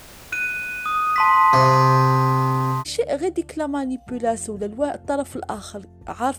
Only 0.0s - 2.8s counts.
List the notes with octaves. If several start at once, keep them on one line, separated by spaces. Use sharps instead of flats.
F#6 D#7
D#6
A5 C6 B6
C3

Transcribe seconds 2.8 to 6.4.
شيء غير ديك la manipulation ولا الطرف الآخر عارف